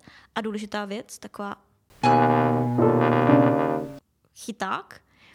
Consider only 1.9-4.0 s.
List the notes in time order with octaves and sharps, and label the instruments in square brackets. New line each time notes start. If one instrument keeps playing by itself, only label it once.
[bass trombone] D#2 [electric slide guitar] B2 [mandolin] G#5 E6 F#6
[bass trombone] D#2 [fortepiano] A#2 A4
[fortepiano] C#3 D4 D5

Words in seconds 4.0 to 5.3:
chyták,